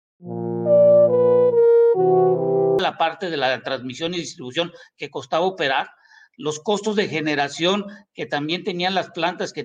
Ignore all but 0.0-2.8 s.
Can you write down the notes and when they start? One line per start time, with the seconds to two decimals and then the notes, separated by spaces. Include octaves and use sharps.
0.23 A#2 F3
0.66 D5
1.09 B4
1.52 A#4
1.95 C3 E3 F#4
2.38 G4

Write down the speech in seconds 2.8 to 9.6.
la parte de la transmisión y distribución que costaba operar, los costos de generación que también tenían las plantas que